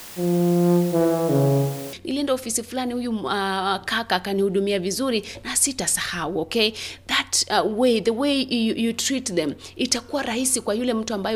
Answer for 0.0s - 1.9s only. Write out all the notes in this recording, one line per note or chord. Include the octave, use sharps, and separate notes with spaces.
F3
E3
C#3